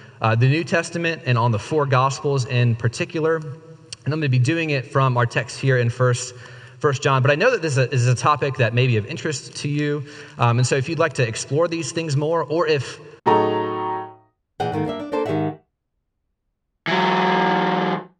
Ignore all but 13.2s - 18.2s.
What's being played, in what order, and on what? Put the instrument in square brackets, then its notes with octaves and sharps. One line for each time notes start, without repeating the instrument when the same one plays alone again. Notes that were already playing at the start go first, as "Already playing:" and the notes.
[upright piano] A2 C#3 F#3 D#4 A4 A#5
[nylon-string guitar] A#2 E3 G#4 D#5 F#5 G5
G#2 D#3 A3 A#3
G2 A#3 D4 E5
D4
A#3 D4 A4 C5 A5
G#2 D#3 G4 G#4 E5 F#5
[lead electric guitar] E3 F#3